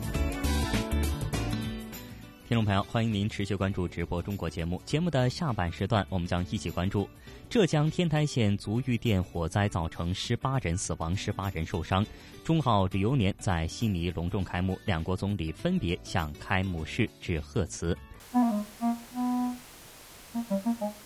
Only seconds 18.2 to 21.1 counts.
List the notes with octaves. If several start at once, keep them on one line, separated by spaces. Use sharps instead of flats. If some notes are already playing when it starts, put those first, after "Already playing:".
B3
A#3
G#3
A#3
B3
A#3
G3
A#3
G#3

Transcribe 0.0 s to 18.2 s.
听众朋友，欢迎您持续关注直播中国节目。节目的下半时段，我们将一起关注浙江天台县足浴店火灾造成十八人死亡、十八人受伤。中澳旅游年在悉尼隆重开幕，两国总理分别向开幕式致贺词。